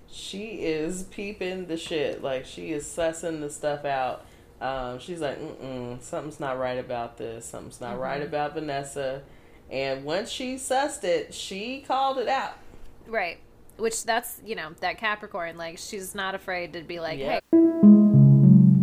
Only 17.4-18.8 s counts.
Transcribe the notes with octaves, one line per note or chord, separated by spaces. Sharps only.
E4
G#3
C#3
F#3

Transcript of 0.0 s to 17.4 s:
she is peeping the shit. Like she is sussing the stuff out. Um, she's like, mm something's not right about this. Something's not right Mm-hmm. about Vanessa. And once she sussed it, she called it out. Right. Which that's you know, that Capricorn, like she's not afraid to be like, Yeah.